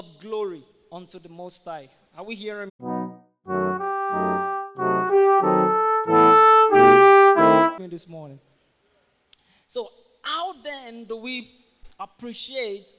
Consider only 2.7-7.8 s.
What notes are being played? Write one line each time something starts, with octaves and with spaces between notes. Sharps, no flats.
B2 F#3 B3 D#4
F#2 D#3 F#3 A3 F#4
G4
F#2 F#3 A3 D#4
C3 F#3 A3 D#4 F#4
G4
D#3 F#3 C4 D#4 A4
A2 E3 B3 A4
B2 A3 D#4 G4
D#3 A3 C4 E4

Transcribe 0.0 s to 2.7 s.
of glory unto the Most High. Are we hearing